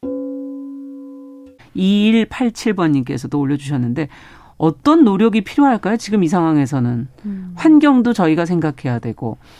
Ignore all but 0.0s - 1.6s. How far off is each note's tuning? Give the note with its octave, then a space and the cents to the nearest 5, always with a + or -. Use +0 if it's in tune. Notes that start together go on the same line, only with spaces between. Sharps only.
C#4 +0 B4 +45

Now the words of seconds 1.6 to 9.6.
2187번님께서도 올려주셨는데 어떤 노력이 필요할까요? 지금 이 상황에서는 음. 환경도 저희가 생각해야 되고